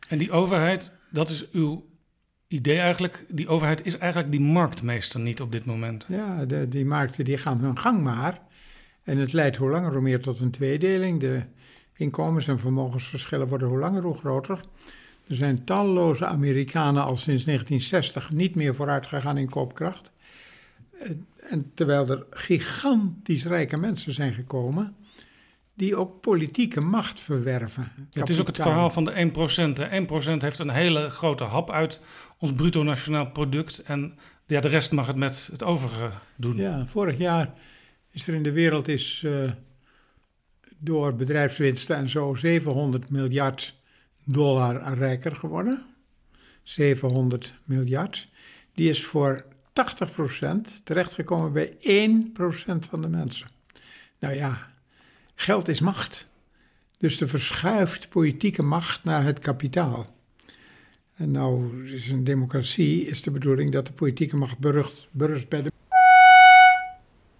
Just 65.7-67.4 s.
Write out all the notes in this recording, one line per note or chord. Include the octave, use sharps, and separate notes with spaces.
F#5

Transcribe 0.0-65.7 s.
En die overheid, dat is uw idee eigenlijk. Die overheid is eigenlijk die marktmeester niet op dit moment. Ja, de, die markten die gaan hun gang maar. En het leidt hoe langer hoe meer tot een tweedeling. De inkomens- en vermogensverschillen worden hoe langer hoe groter. Er zijn talloze Amerikanen al sinds 1960 niet meer vooruit gegaan in koopkracht. Eh, En terwijl er gigantisch rijke mensen zijn gekomen, die ook politieke macht verwerven. Het is ook het verhaal van de 1%. De 1% heeft een hele grote hap uit ons bruto nationaal product. En ja, de rest mag het met het overige doen. Ja, vorig jaar is er in de wereld is, eh, door bedrijfswinsten en zo 700 miljard dollar rijker geworden. 700 miljard. Die is voor 80% terechtgekomen bij 1% van de mensen. Nou ja, geld is macht. Dus er verschuift politieke macht naar het kapitaal. En nou is een democratie is de bedoeling dat de politieke macht berust, bij de